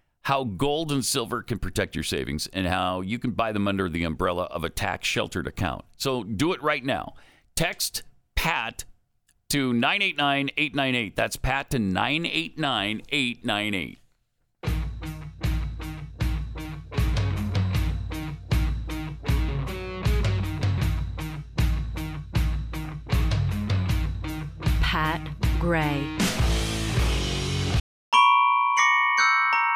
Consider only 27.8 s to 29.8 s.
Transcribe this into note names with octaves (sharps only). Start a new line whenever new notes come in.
A#5 B5 C#6 D7 G7
D6 A#6 C7 C#7 F#7
E6 F#6 G6 C#7
A#5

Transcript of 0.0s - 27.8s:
how gold and silver can protect your savings and how you can buy them under the umbrella of a tax sheltered account. So do it right now. Text PAT to 989 898. That's PAT to 989 898. Pat Gray.